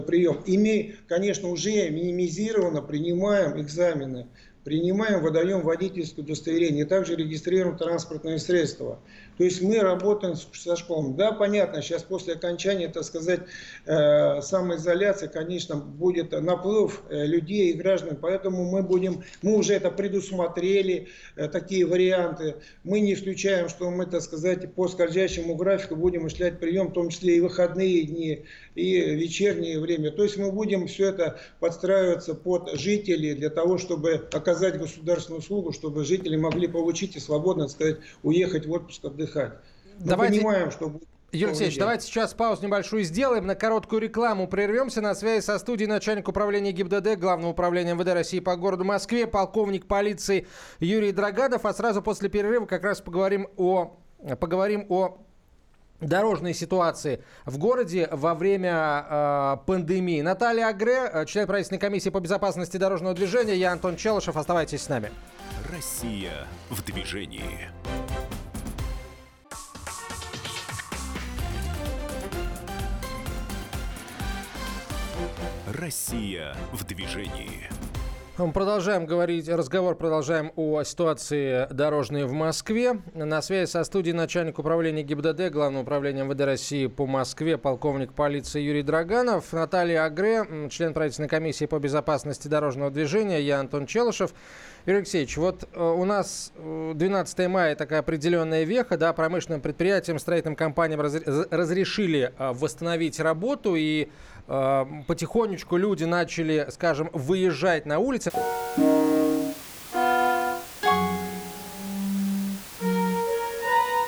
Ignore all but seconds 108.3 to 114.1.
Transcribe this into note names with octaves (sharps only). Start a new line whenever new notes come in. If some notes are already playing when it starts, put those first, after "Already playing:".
A#4 F#5
D#3 C#4 D#4
B3 F4
F2 F#3 G#4 F#5 C#6
G3
F#3 A#4
A#4 C#5
B4 A#5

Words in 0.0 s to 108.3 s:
прием. И мы, конечно, уже минимизированно принимаем экзамены принимаем, выдаем водительское удостоверение, также регистрируем транспортные средства. То есть мы работаем со школами. Да, понятно, сейчас после окончания, так сказать, э, самоизоляции, конечно, будет наплыв э, людей и граждан, поэтому мы будем, мы уже это предусмотрели, э, такие варианты. Мы не исключаем, что мы, так сказать, по скользящему графику будем осуществлять прием, в том числе и выходные дни, и вечернее время. То есть мы будем все это подстраиваться под жителей для того, чтобы оказать государственную услугу, чтобы жители могли получить и свободно, так сказать, уехать в отпуск отдыхать. Мы Давайте... понимаем, что будет Юрий Алексеевич, давайте сейчас паузу небольшую сделаем, на короткую рекламу прервемся. На связи со студией начальник управления ГИБДД, Главного управления МВД России по городу Москве, полковник полиции Юрий Драгадов. А сразу после перерыва как раз поговорим о, поговорим о дорожной ситуации в городе во время э, пандемии. Наталья Агре, член правительственной комиссии по безопасности дорожного движения. Я Антон Челышев. Оставайтесь с нами. Россия в движении. Россия в движении. Мы продолжаем говорить, разговор продолжаем о ситуации дорожной в Москве. На связи со студией начальник управления ГИБДД, Главного управления МВД России по Москве, полковник полиции Юрий Драганов, Наталья Агре, член правительственной комиссии по безопасности дорожного движения, я Антон Челышев. Юрий Алексеевич, вот э, у нас 12 э, мая такая определенная веха, да, промышленным предприятиям, строительным компаниям разрешили э, восстановить работу, и потихонечку люди начали, скажем, выезжать на улицы.